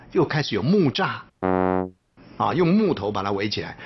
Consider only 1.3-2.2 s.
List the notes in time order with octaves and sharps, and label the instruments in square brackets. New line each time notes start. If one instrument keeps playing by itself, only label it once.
[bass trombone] F#2